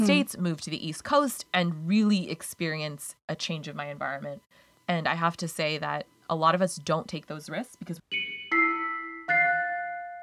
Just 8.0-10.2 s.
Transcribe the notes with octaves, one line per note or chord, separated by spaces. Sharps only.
C#7 D#7 F#7
E4 E6 B6 C7
F5 F#6 A6 C7